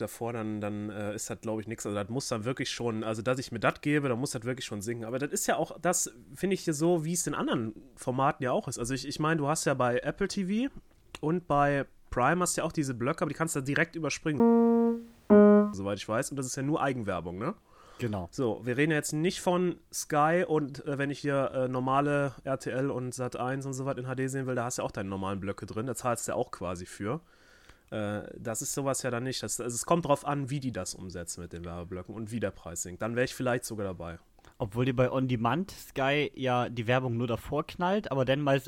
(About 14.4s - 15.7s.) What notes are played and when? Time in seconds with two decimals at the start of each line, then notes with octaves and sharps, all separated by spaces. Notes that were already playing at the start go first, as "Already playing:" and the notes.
Already playing: A#3
15.30 G#3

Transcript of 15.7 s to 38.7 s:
soweit ich weiß. Und das ist ja nur Eigenwerbung, ne? Genau. So, wir reden jetzt nicht von Sky und äh, wenn ich hier äh, normale RTL und Sat1 und so was in HD sehen will, da hast du ja auch deine normalen Blöcke drin, da zahlst du ja auch quasi für. Äh, das ist sowas ja dann nicht. Das, also es kommt drauf an, wie die das umsetzen mit den Werbeblöcken und wie der Preis sinkt. Dann wäre ich vielleicht sogar dabei. Obwohl dir bei On Demand Sky ja die Werbung nur davor knallt, aber dann meist